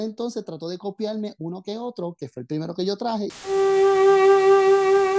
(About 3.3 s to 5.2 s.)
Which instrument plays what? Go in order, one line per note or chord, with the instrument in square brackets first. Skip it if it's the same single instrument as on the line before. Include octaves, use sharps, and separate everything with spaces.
[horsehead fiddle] G4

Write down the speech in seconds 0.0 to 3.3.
entonces trató de copiarme uno que otro, que fue el primero que yo traje